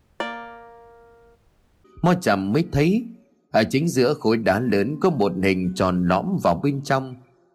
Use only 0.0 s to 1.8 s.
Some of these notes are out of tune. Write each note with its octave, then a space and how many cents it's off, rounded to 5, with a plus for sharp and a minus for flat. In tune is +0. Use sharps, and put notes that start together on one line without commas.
A#3 +0 D5 +0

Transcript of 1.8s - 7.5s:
Mo trầm mới thấy, Ở chính giữa khối đá lớn có một hình tròn lõm vào bên trong.